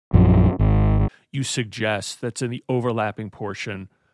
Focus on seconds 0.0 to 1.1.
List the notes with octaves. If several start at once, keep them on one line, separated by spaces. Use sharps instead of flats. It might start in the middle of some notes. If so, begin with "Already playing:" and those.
A#1 F#2 F3
G#1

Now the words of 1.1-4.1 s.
you suggest that's in the overlapping portion